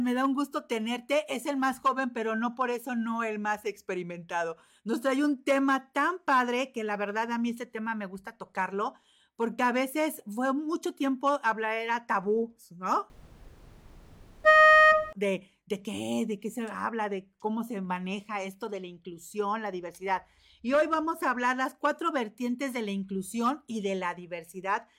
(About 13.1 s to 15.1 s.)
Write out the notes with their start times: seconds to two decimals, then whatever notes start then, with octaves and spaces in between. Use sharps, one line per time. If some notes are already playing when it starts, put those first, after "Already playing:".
14.45 D#5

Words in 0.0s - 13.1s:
Me da un gusto tenerte. Es el más joven, pero no por eso no el más experimentado. Nos trae un tema tan padre que la verdad a mí este tema me gusta tocarlo, porque a veces fue mucho tiempo hablar era tabú, ¿no?